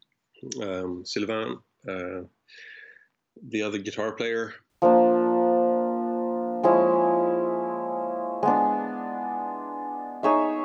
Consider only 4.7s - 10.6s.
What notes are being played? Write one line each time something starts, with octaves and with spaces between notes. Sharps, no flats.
F3 A#3 D4
F3 G#3 C#4 E4
G#3 B3 D4
D#4 G#4 C#5 E5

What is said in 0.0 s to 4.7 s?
um, Sylvain. Uh, the other guitar player,